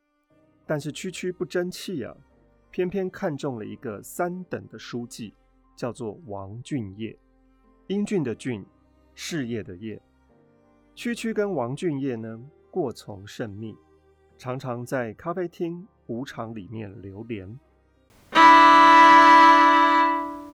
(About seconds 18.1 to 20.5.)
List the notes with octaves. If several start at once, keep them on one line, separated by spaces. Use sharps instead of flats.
D4 E4